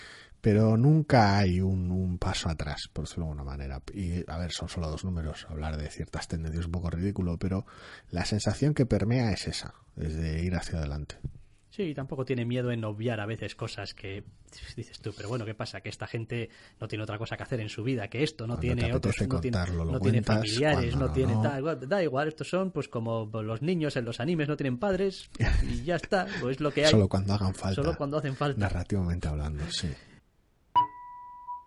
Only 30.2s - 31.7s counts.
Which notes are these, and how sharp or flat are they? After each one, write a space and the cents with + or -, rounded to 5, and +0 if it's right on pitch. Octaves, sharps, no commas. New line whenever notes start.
B5 -10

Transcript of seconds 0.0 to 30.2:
Pero nunca hay un, un paso atrás, por decirlo de alguna manera. Y, a ver, son solo dos números. Hablar de ciertas tendencias es un poco ridículo, pero la sensación que permea es esa, es de ir hacia adelante. Sí, tampoco tiene miedo en obviar a veces cosas que dices tú, pero bueno, ¿qué pasa? Que esta gente no tiene otra cosa que hacer en su vida, que esto no Cuando tiene otros, no tiene, no tiene familiares, no, no, tiene tal, da igual, estos son pues como los niños en los animes no tienen padres y ya está, pues lo que hay. Solo cuando hagan falta. Solo cuando hacen falta. Narrativamente hablando, sí.